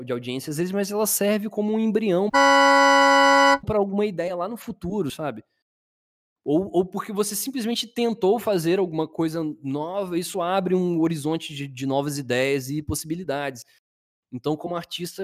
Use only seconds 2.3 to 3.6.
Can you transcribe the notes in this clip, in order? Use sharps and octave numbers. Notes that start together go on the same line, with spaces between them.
C#4 B5 F#6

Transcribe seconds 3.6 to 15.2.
para alguma ideia lá no futuro, sabe? Ou, ou porque você simplesmente tentou fazer alguma coisa nova, isso abre um horizonte de, de novas ideias e possibilidades. Então, como artista,